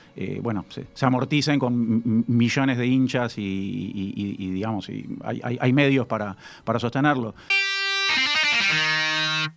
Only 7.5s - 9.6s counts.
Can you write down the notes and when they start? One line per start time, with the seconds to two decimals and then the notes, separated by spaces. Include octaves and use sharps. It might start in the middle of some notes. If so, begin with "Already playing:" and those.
Already playing: G4
8.09 D#4
8.18 C4
8.27 D4
8.36 D#4
8.44 D4
8.52 A#3
8.61 G3
8.70 D#3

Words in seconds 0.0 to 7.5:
eh, bueno, se, se, amorticen con millones de hinchas y, y, y digamos, hay, hay, medios para, para sostenerlo.